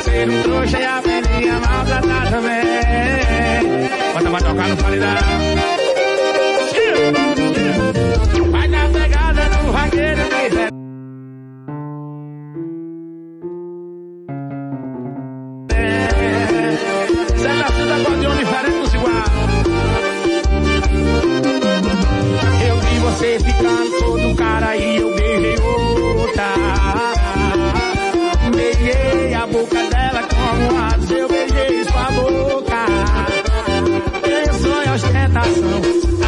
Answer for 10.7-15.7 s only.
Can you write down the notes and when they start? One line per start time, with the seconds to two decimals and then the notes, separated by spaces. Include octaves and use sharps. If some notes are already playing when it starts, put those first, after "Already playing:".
Already playing: C3
11.68 D3
12.54 E3
13.42 F3
14.28 C#3
14.50 C#3
14.72 C3
14.83 C3
14.94 B2
15.05 C#3
15.16 C3